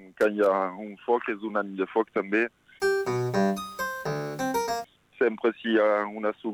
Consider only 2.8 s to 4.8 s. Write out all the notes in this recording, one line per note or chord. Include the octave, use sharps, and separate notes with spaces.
G4
B2
G2
D#6
C5
D2
C4
A#4
A#3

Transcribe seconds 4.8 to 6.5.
sempre si hi ha una,